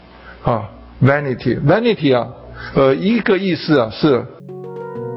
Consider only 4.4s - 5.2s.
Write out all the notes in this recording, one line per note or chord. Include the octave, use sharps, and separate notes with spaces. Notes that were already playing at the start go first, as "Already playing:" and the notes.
Already playing: C#3 F#3
F#4
A#4
A#4
B4
B2 A#3 A#4